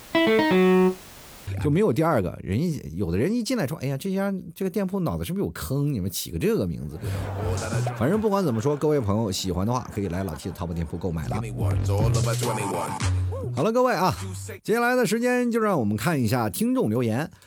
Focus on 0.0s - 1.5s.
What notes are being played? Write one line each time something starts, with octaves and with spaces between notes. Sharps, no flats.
E4
A3
D#4
F#3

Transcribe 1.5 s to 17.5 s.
就没有第二个。人家有的人一进来说：“哎呀，这家这个店铺脑子是不是有坑？你们起个这个名字？” 反正不管怎么说，各位朋友喜欢的话，可以来老 T 的淘宝店铺购买了。好了，各位啊，接下来的时间就让我们看一下听众留言，